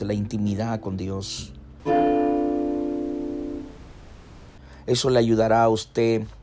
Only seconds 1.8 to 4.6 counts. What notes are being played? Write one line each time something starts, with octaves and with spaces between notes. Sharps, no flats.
C4 D4 F4 A4 B4